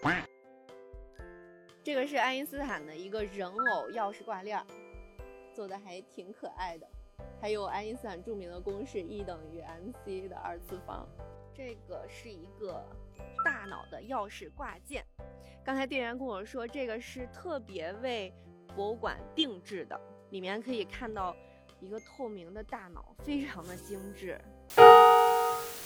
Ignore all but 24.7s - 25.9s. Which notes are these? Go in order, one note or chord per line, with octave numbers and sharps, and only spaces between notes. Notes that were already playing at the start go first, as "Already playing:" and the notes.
G#4 A#4 F#5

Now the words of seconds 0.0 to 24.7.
这个是爱因斯坦的一个人偶钥匙挂链，做的还挺可爱的。还有爱因斯坦著名的公式 E 等于 mc 的二次方。这个是一个大脑的钥匙挂件。刚才店员跟我说，这个是特别为博物馆定制的，里面可以看到一个透明的大脑，非常的精致。